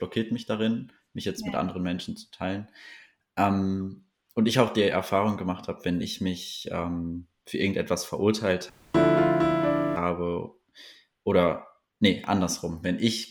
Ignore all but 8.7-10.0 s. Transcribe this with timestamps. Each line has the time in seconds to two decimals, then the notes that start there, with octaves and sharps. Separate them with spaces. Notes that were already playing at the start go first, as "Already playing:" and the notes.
8.94 D3 F3 A3 E4
9.17 F4
9.40 E4
9.63 D4